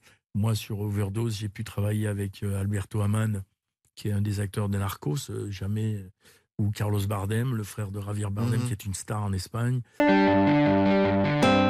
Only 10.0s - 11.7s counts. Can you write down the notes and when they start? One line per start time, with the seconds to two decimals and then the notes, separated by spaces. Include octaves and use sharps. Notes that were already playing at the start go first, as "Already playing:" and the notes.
Already playing: D4
10.09 G3
10.27 G2
10.47 D3
10.66 G2
10.86 G3
11.04 G2
11.24 D3
11.42 G2 C4